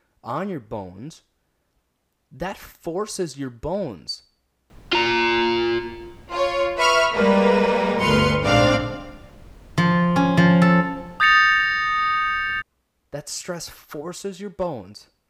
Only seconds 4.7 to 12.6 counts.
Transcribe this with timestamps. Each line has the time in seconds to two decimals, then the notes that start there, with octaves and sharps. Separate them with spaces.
4.93 F4 A#5
6.30 F4 C#5
6.77 B4 E5 B5 C#6 F6
7.14 G3 G#3 A#3 B4
8.00 G1 D2 B4 C6 F6 C#7
8.45 A#1 G#2 C4 D4 D5 F5
9.78 F3
10.16 C#4
10.37 F3
10.62 A4
11.20 D#6 G6 A6 A#6 C#7 F7